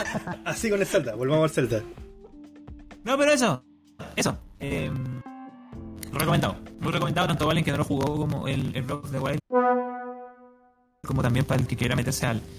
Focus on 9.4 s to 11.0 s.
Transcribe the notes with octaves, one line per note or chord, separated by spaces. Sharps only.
B3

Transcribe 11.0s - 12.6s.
como también para el que quiera meterse al,